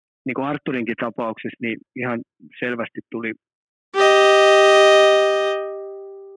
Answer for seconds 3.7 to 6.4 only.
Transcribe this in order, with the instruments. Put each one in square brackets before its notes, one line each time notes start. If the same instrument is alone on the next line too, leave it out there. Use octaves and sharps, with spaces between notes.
[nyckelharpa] G4 D#5